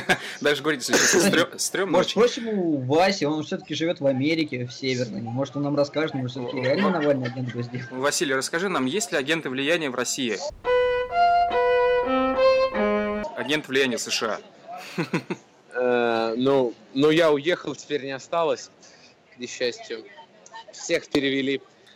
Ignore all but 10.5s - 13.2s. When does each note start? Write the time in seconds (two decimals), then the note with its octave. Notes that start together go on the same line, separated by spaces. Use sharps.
10.65 B4
11.13 F5
11.51 B4
12.06 C4
12.37 C5
12.75 G#3